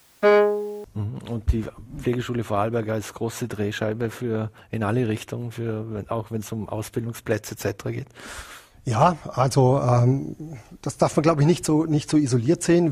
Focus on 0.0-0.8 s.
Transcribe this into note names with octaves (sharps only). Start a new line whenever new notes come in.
G#3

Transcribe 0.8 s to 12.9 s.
Mhm. Und die Pflegeschule Vorarlberg als große Drehscheibe für in alle Richtungen, für, auch wenn es um Ausbildungsplätze etc. geht? Ja, also ähm, das darf man, glaube ich, nicht so, nicht so isoliert sehen.